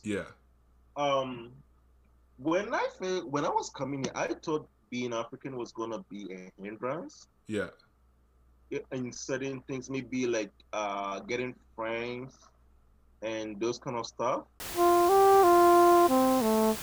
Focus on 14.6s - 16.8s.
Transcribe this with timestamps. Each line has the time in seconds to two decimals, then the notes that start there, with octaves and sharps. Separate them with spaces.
14.77 F4
15.09 G4
15.43 F4
16.09 C4
16.42 A3